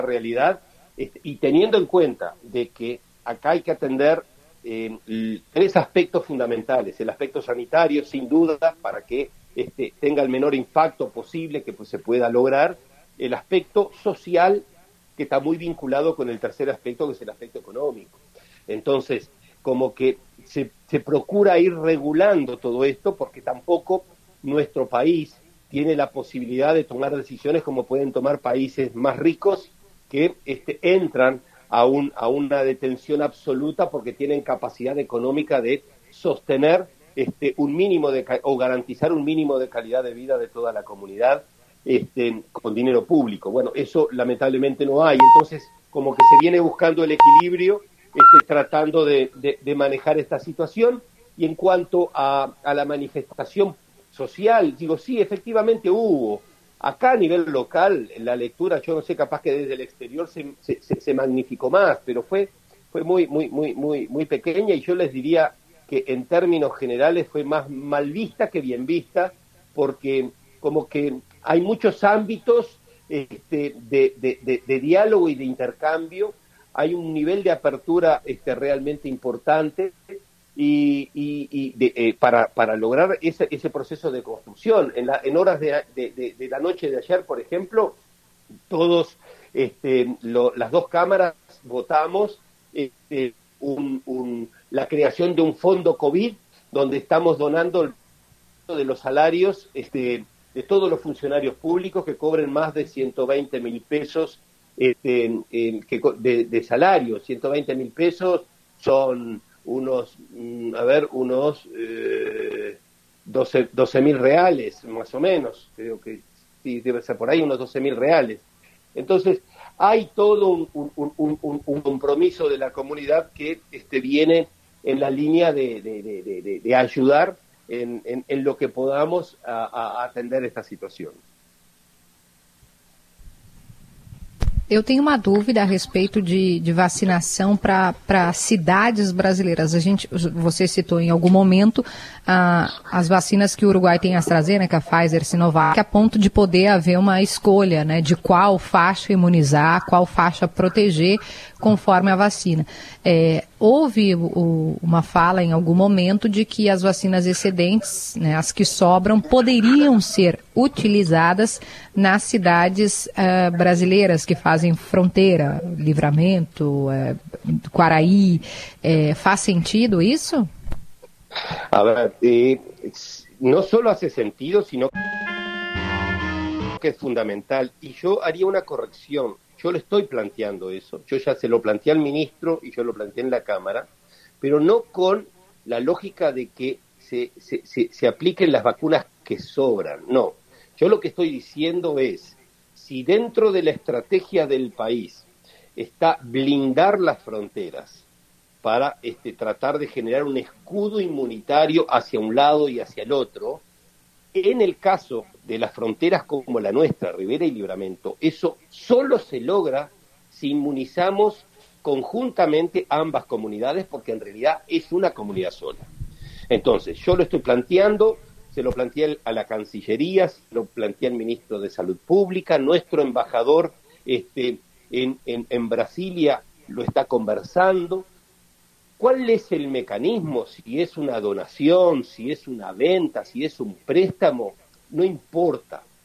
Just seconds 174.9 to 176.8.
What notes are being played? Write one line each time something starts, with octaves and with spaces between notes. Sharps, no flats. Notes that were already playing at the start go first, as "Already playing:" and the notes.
G3 G#3 G#5
F4
E2 G2 F#3
D#4 C6
B1 G2 G3 C#4 A4